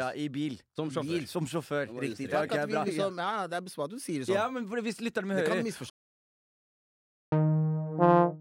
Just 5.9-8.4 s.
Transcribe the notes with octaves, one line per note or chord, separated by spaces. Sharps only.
D#3
F3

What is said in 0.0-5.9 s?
Ja, i bil. Som sjåfør. Bil, som sjåfør. Riktig. Takk at bra. liksom, ja, det er bra at du sier det sånn. Ja, men for hvis lytterne kan hører.